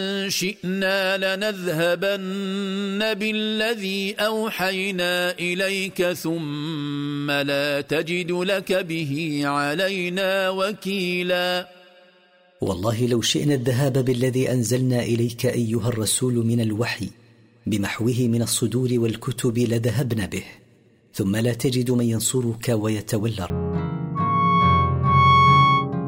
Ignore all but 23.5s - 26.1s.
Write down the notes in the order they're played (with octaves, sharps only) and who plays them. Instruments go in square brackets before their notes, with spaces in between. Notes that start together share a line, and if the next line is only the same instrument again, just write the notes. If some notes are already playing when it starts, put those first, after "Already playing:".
Already playing: [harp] F2 C#3 G#3
E3 A#3 E4
[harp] G#2 F3 A#3 [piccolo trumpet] C#6
[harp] F2 C3 G3
[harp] F2 C#3 G3 [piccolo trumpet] C#6
[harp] C#3 G3 C#4 E4
F3